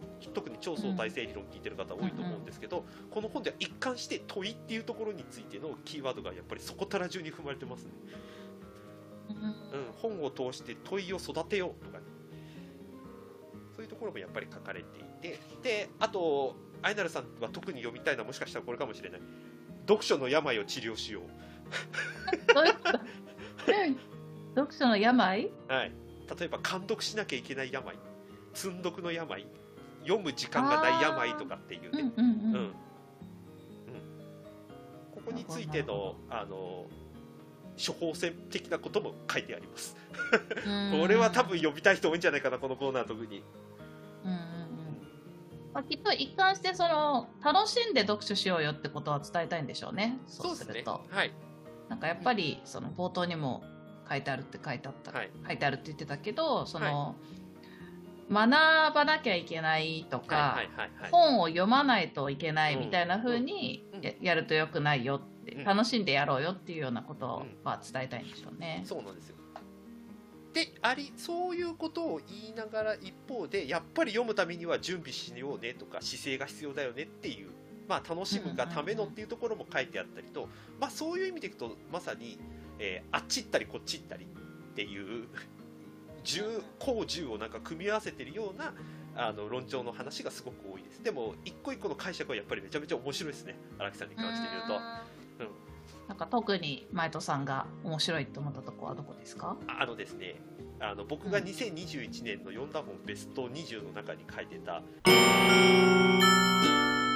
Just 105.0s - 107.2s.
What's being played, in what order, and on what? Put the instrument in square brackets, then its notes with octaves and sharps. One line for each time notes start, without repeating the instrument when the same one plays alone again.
[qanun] B2 A#3 D5 [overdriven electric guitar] F#3 G4 [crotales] C#7 G7
[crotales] F6
E6 A6 G7
[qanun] B3 D4 A4